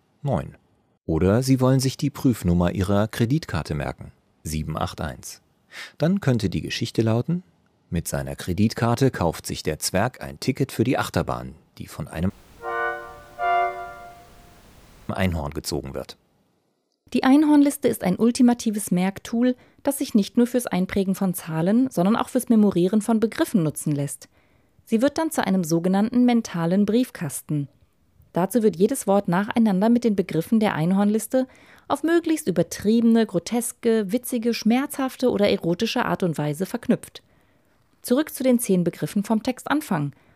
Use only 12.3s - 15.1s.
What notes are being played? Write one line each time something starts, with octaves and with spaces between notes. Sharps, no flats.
F4 A#4 D5 F#5
F#4 B4 D5 F5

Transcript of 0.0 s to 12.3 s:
9. Oder Sie wollen sich die Prüfnummer Ihrer Kreditkarte merken, 781. Dann könnte die Geschichte lauten, mit seiner Kreditkarte kauft sich der Zwerg ein Ticket für die Achterbahn, die von einem